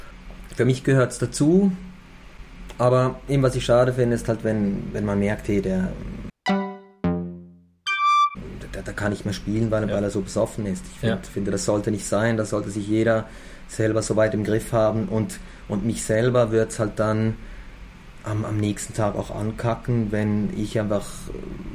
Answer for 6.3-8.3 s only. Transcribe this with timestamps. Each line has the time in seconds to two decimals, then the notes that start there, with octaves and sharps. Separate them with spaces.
6.46 G3 F#5 B5
7.04 F2
7.87 D6 G6